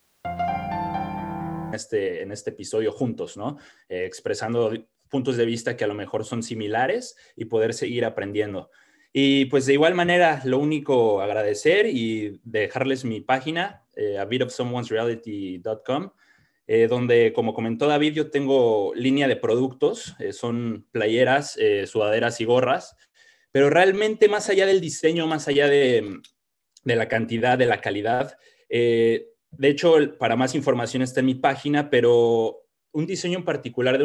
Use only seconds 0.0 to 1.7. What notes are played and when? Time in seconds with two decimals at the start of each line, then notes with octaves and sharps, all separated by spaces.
0.25 F2 F5
0.39 F5
0.48 G1 G5
0.71 E3 A5
0.94 G1 G5
1.18 E3
1.40 E3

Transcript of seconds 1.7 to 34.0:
este, en este episodio juntos, ¿no? Eh, expresando puntos de vista que a lo mejor son similares y poder seguir aprendiendo. Y pues de igual manera, lo único agradecer y dejarles mi página, eh, a bitofsomeonesreality.com, eh, donde, como comentó David, yo tengo línea de productos, eh, son playeras, eh, sudaderas y gorras, pero realmente más allá del diseño, más allá de, de la cantidad, de la calidad, de hecho, para más información está en mi página, pero un diseño en particular de